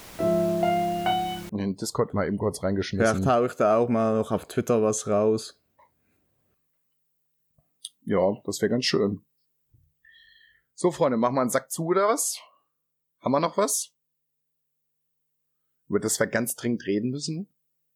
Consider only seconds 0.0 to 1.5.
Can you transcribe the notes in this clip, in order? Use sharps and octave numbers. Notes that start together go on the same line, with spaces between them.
G#2 F3 E5
F5
F#5